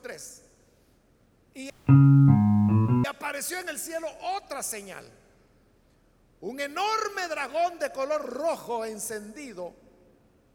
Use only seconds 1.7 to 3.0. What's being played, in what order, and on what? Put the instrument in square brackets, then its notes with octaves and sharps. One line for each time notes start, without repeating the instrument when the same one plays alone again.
[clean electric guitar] C#3
G#2
A2
B2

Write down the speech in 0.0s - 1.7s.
3, y